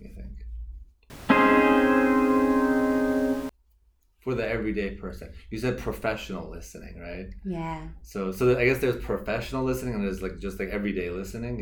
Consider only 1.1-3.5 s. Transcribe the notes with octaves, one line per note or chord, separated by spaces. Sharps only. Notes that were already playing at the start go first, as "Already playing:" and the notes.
C4 C#4 D#4 G#4 C5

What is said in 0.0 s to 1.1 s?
You think